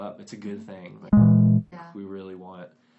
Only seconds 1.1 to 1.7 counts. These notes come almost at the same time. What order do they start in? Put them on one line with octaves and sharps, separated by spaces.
G#3 A#2 E3